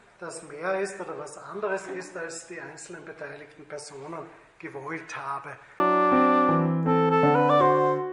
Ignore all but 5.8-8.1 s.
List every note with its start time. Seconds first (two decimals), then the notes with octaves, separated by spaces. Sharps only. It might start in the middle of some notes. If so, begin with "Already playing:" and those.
Already playing: F#3 D4 E4
6.12 C4
6.49 E3
6.86 C4 A4
7.10 A4
7.23 D3
7.35 B4
7.50 D5
7.60 F#4 C5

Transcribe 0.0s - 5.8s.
das mehr ist oder was anderes ist, als die einzelnen beteiligten Personen gewollt habe.